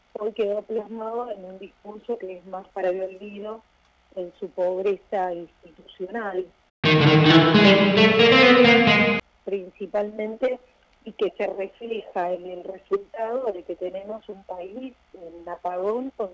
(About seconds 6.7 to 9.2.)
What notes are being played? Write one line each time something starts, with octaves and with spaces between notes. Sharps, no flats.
D#3
D3
D#3
D#3
E3
G#3
G3
A3
A#3
C4
B3
A#3
G#3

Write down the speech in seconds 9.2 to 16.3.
principalmente y que se refleja en el resultado de que tenemos un país en apagón con